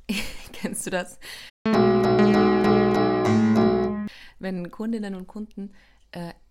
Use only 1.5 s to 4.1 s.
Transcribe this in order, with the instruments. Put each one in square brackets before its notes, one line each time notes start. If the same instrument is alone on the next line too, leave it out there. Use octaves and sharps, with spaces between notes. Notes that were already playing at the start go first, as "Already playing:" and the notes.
[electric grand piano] A3
[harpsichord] B1 [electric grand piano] G#3
[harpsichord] B1
[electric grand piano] G#3
[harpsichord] B1
[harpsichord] B1 [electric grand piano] G#3
[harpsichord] B1
A2
B1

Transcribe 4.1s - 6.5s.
wenn Kundinnen und Kunden äh,